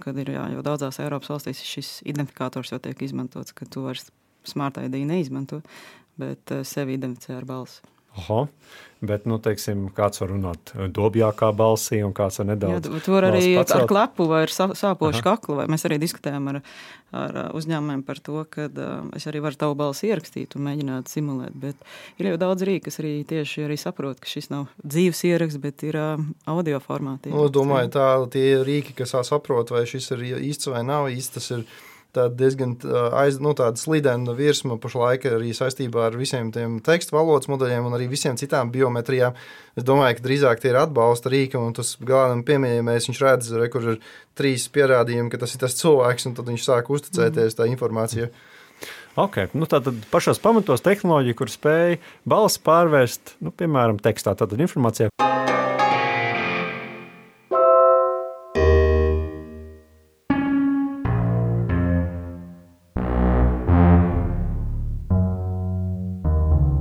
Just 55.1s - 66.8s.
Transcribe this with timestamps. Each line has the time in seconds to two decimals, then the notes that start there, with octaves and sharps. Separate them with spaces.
55.19 C3 G#4 C5
55.47 B2 G3
55.79 G#4 C#5
55.91 A#3 F4 A#4
56.35 F3 A3
57.51 F#4 C5 E5 C6 E6
58.55 D#2
60.30 C#4
61.04 A#1
61.69 F2
62.96 B1
63.67 F2
64.12 D1
65.10 F#2
66.25 D#2
66.51 C#2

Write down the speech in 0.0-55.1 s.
ka ir jā, jau daudzās Eiropas valstīs šis identifikators jau tiek izmantots, ka tu vairs smart ID neizmanto, bet uh, sevi identificē ar balsi. Aha, bet, nu, teiksim, kāds var runāt dobjākā balsī, un kāds var nedaudz. Jā, tur arī ar klepu vai ar sāpošu kaklu, vai mēs arī diskutējam ar, ar uzņēmumiem par to, ka uh, es arī varu tavu balsi ierakstīt un mēģināt simulēt, bet ir jau daudz rīku, kas arī tieši arī saprot, ka šis nav dzīves ieraksts, bet ir uh, audio formātī. Nu, es domāju, tā tie rīki, kas saprot, vai šis ir īsts vai nav īsts, tas ir tāda diezgan aiz, nu, slīdena virsma pašlaik arī saistībā ar visiem tiem tekstu valodas modeļiem un arī visiem citām biometrijām. Es domāju, ka drīzāk tie ir atbalsta rīka, un tas galvenam piemējamais viņš redz, re, kur ir trīs pierādījumi, ka tas ir tas cilvēks, un tad viņš sāk uzticēties tā informācija. Okay. Nu, tātad pašos pamatos tehnoloģija, kur spēj balsi pārvērst, nu, piemēram, tekstā, tātad informācijā,